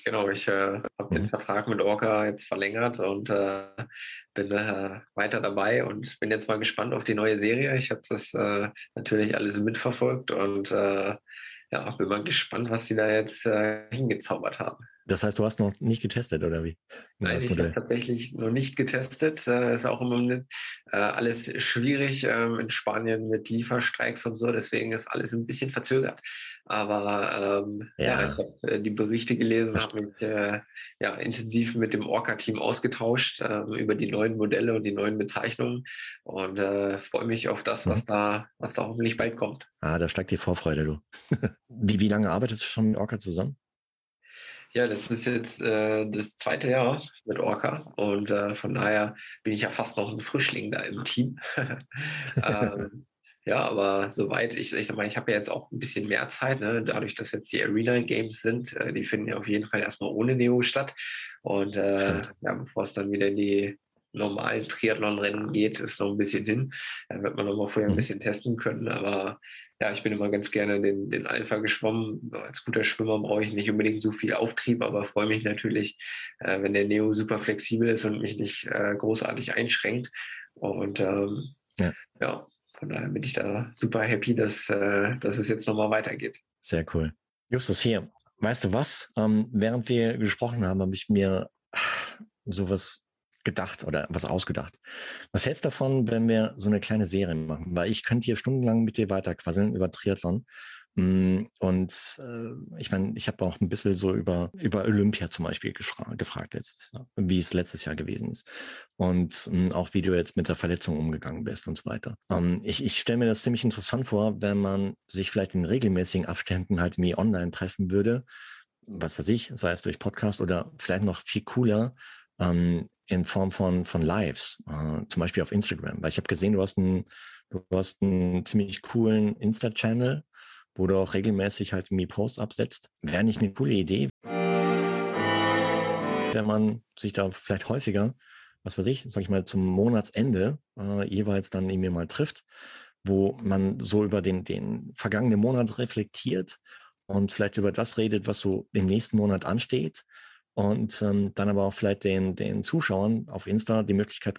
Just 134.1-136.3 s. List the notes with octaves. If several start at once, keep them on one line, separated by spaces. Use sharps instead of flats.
A#2 F3 A#3 D4 G4
G#2 E3 A3 C4
D2 D3 G3 B3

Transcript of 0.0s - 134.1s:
genau. Ich äh, habe den mhm. Vertrag mit Orca jetzt verlängert und äh, bin äh, weiter dabei und bin jetzt mal gespannt auf die neue Serie. Ich habe das äh, natürlich alles mitverfolgt und äh, ja, bin mal gespannt, was sie da jetzt äh, hingezaubert haben. Das heißt, du hast noch nicht getestet, oder wie? Nein, ich habe tatsächlich noch nicht getestet. Äh, ist auch immer äh, alles schwierig ähm, in Spanien mit Lieferstreiks und so. Deswegen ist alles ein bisschen verzögert. Aber ähm, ja. ja. ich habe äh, die Berichte gelesen, habe mich äh, ja, intensiv mit dem Orca-Team ausgetauscht äh, über die neuen Modelle und die neuen Bezeichnungen und äh, freue mich auf das, was mhm. da, was da hoffentlich bald kommt. Ah, da steigt die Vorfreude, du. wie, wie lange arbeitest du schon mit Orca zusammen? Ja, das ist jetzt äh, das zweite Jahr mit Orca und äh, von daher bin ich ja fast noch ein Frischling da im Team. ähm, ja, aber soweit, ich, ich sag mal, ich habe ja jetzt auch ein bisschen mehr Zeit, ne? dadurch, dass jetzt die Arena Games sind, äh, die finden ja auf jeden Fall erstmal ohne Neo statt. Und äh, ja, bevor es dann wieder in die normalen Triathlon-Rennen geht, ist noch ein bisschen hin. Da wird man noch mal vorher ein mhm. bisschen testen können. Aber ja, ich bin immer ganz gerne den, den Alpha geschwommen. Als guter Schwimmer brauche ich nicht unbedingt so viel Auftrieb, aber freue mich natürlich, äh, wenn der Neo super flexibel ist und mich nicht äh, großartig einschränkt. Und ähm, ja. ja, von daher bin ich da super happy, dass, äh, dass es jetzt nochmal weitergeht. Sehr cool. Justus, hier, weißt du was? Ähm, während wir gesprochen haben, habe ich mir sowas gedacht oder was ausgedacht. Was hältst du davon, wenn wir so eine kleine Serie machen? Weil ich könnte hier stundenlang mit dir weiterquasseln über Triathlon. Mm, und äh, ich meine, ich habe auch ein bisschen so über, über Olympia zum Beispiel gefragt jetzt, wie es letztes Jahr gewesen ist. Und mh, mm, auch wie du jetzt mit der Verletzung umgegangen bist und so weiter. Ähm, ich ich stelle mir das ziemlich interessant vor, wenn man sich vielleicht in regelmäßigen Abständen halt wie online treffen würde, was weiß ich, sei es durch Podcast oder vielleicht noch viel cooler, ähm, in Form von, von Lives, äh, zum Beispiel auf Instagram. Weil ich habe gesehen, du hast einen, du hast einen ziemlich coolen Insta-Channel, wo du auch regelmäßig halt irgendwie Posts absetzt. Wäre nicht eine coole Idee,